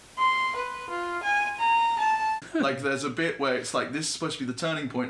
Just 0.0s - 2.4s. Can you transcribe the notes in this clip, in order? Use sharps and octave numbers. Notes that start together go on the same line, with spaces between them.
C6
B4
F4
G#5
A#5
A5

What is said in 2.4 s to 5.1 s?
Like there's a bit where it's like this is supposed to be the turning point